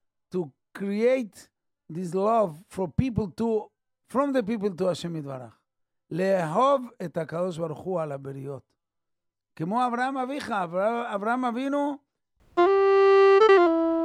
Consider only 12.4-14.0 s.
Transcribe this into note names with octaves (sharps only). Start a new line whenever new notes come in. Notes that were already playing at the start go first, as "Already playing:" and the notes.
F4
G4
A4
G4
F4
E4